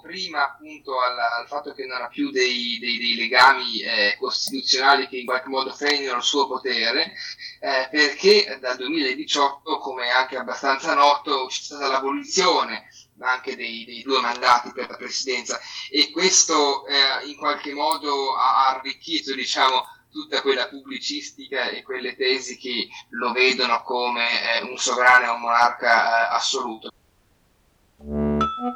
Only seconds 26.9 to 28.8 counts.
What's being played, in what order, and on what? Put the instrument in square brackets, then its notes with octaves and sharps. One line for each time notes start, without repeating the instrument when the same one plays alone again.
[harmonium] D2
[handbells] E6
[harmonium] B3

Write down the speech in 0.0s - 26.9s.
prima appunto al, al, fatto che non ha più dei, dei, dei legami eh, costituzionali che in qualche modo frenino il suo potere, eh, perché dal 2018, come anche abbastanza noto, c'è stata l'abolizione anche dei, dei, due mandati per la presidenza e questo eh, in qualche modo ha arricchito diciamo, tutta quella pubblicistica e quelle tesi che lo vedono come eh, un sovrano e un monarca eh, assoluto,